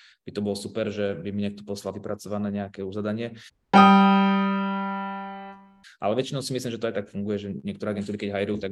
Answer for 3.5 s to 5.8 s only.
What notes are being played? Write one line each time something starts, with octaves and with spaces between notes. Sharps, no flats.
G3 G5 D#6